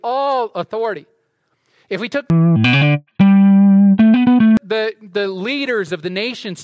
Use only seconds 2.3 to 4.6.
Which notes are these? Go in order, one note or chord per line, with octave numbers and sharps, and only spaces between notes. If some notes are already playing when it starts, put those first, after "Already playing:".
Already playing: E3
A2
B2
C#3
D3
G3
A3
B3
B3
A3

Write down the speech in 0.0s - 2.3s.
All authority. If we took